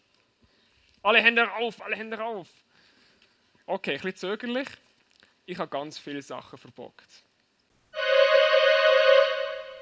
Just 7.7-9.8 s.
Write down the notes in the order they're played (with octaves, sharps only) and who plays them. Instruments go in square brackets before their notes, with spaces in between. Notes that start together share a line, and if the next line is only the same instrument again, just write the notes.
[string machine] C5 C#5 D#5 F#6